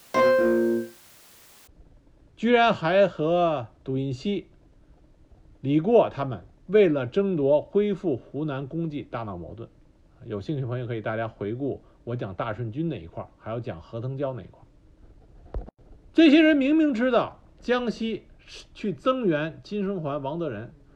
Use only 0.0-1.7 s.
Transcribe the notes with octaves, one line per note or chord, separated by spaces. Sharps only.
B2 C5
A#2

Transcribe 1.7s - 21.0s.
居然还和杜英熙、李过他们为了争夺恢复湖南功绩大闹矛盾。有兴趣朋友可以大家回顾我讲大顺军那一块，还有讲何腾蛟那一块。这些人明明知道江西去增援金生桓、王德仁